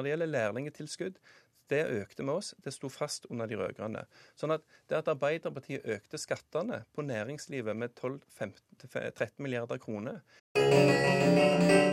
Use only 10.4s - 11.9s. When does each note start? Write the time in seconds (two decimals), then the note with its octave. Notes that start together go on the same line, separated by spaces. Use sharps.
10.56 C#2 G#4
10.71 C#3 F#3 D4
10.88 C#2 C#4
11.04 C#3 F#3
11.21 F2 D4
11.37 D3 F#3
11.53 F2
11.61 D4
11.69 D3 F#3 G4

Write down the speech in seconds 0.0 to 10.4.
Når det gjelder lærlingtilskudd, det økte med oss. Det sto fast under de rød-grønne. Sånn at det at Arbeiderpartiet økte skattene på næringslivet med 12-13 milliarder kroner,